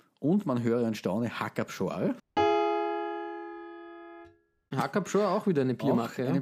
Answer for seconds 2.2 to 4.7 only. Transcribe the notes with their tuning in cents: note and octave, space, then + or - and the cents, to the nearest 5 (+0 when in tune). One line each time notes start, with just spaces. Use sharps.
F4 -45 G#4 +0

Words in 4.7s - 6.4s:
Hackab schon auch wieder eine Biermarke, Auch eine ja.